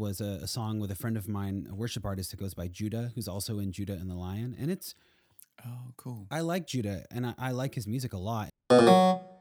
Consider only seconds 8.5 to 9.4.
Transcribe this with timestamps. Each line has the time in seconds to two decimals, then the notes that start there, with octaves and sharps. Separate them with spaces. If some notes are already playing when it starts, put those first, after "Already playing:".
8.70 B2
8.79 A#2
8.87 F#3